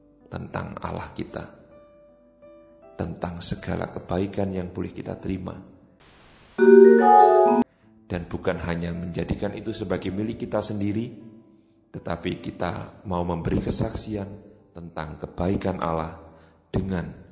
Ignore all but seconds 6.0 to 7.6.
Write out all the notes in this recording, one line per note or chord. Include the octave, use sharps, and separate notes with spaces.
A#3 F#4 G4
A#4
A4 C#5 F#5 G#5 D#6
F#4 G#4 E5
A#3 B3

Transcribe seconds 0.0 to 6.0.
Tentang Allah kita, tentang segala kebaikan yang boleh kita terima,